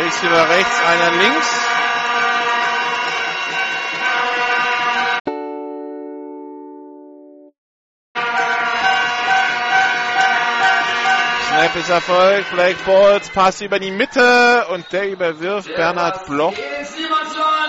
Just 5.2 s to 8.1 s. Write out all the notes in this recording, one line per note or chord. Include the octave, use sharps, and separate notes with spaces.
D4 F#4 A4